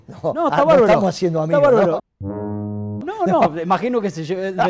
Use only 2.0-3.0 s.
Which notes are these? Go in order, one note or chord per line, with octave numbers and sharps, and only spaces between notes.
G2
G#2